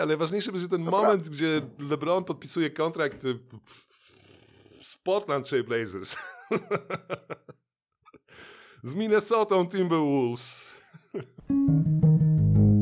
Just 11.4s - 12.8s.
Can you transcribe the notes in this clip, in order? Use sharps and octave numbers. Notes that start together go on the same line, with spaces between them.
C#4
D#3
D#3
D#3
D#3
G#1
G#2